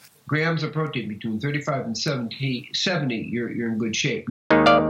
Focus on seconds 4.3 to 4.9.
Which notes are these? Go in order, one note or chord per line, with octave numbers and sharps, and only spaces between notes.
D#2 D#3 G#3 D#4
D5 F5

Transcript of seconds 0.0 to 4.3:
grams of protein between 35 and 70, 70 you're, you're in good shape.